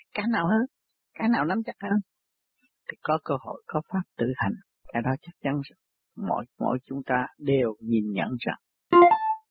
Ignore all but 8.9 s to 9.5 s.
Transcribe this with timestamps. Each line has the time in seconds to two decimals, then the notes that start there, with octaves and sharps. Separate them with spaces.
8.93 F4
9.02 F5
9.11 A5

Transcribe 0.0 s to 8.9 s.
Cái nào hơn? Cái nào nắm chắc hơn? Thì có cơ hội, có pháp tự hành. Cái đó chắc chắn rồi. Mỗi, mỗi chúng ta đều nhìn nhận rằng